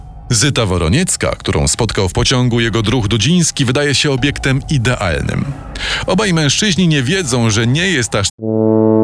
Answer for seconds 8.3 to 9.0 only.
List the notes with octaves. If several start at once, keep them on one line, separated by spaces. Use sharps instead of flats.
A2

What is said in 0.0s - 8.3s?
Zyta Woroniecka, którą spotkał w pociągu jego druh Dudziński, wydaje się obiektem idealnym. Obaj mężczyźni nie wiedzą, że nie jest aż